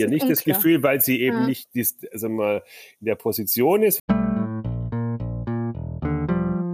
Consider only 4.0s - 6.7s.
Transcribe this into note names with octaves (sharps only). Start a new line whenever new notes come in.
B1 G3 A3
A2
A#1
A#2
A#1
A#2
E1
D#2 D3
E1 F3 G3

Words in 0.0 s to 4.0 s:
ihr nicht unklar. das Gefühl, weil sie eben ja. nicht dies, also mal in der Position ist,